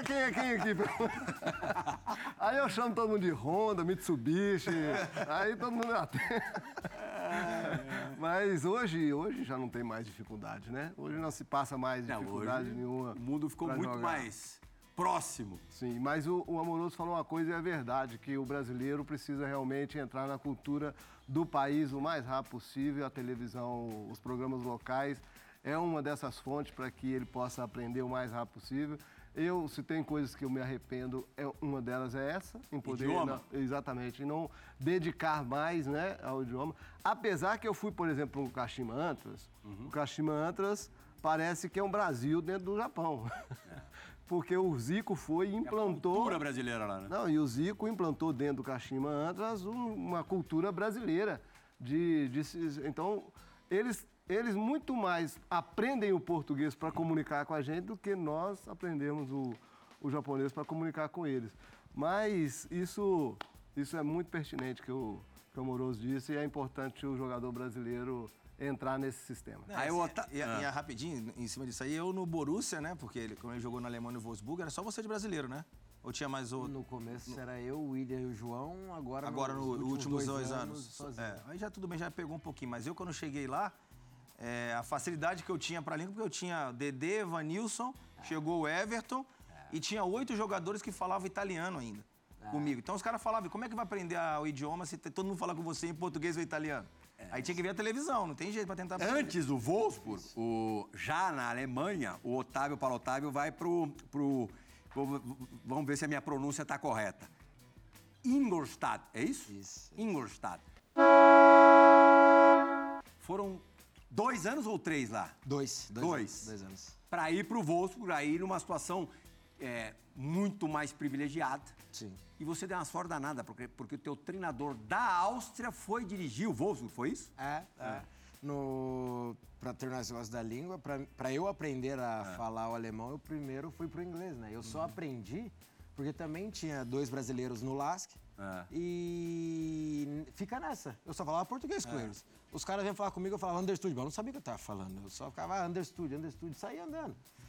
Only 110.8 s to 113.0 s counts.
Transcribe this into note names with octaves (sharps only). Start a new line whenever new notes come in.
C#4 E4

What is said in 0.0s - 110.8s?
quem é quem aqui? Aí eu chamo todo mundo de Honda, Mitsubishi, aí todo mundo atende. Mas hoje, hoje já não tem mais dificuldade, né? Hoje não se passa mais Não, dificuldade hoje nenhuma. O mundo ficou muito jogar. mais próximo. Sim, mas o, o Amoroso falou uma coisa e é verdade, que o brasileiro precisa realmente entrar na cultura do país o mais rápido possível. A televisão, os programas locais é uma dessas fontes para que ele possa aprender o mais rápido possível. Eu, se tem coisas que eu me arrependo, é, uma delas é essa, em poder... Idioma? não- exatamente, em não dedicar mais né, ao idioma. Apesar que eu fui, por exemplo, no Kashima Antlers, Uhum. o Kashima Antlers parece que é um Brasil dentro do Japão. Porque o Zico foi e implantou... Cultura brasileira lá, né? Não, e o Zico implantou dentro do Kashima um- uma cultura brasileira. De, de então, eles, eles muito mais aprendem o português para comunicar com a gente do que nós aprendemos o, o japonês para comunicar com eles. Mas isso, isso é muito pertinente que o, que o Amoroso disse e é importante o jogador brasileiro entrar nesse sistema. Não, Aí assim, o Ota- e, Ah. e é rapidinho, em cima disso aí, eu no Borussia, né? Porque ele, como ele jogou na Alemanha e no Wolfsburg, era só você de brasileiro, né? Ou tinha mais outro? No começo era eu, o William e o João, agora, Agora, nos nos últimos dois, anos. sozinho. É, aí já tudo bem, já pegou um pouquinho. Mas eu, quando cheguei lá, é, a facilidade que eu tinha pra língua, porque eu tinha Dedê, Vanilson, chegou o Everton, e tinha oito jogadores que falavam italiano ainda comigo. Então os caras falavam, como é que vai aprender a- o idioma se todo mundo fala com você em português ou italiano? Aí tinha que ver a televisão, não tem jeito pra tentar. Antes do Wolfsburg, o, já na Alemanha, o Otávio Paulo Otávio vai pro. pro vou- vamos ver se a minha pronúncia está correta. Ingolstadt, é isso? Isso. Ingolstadt.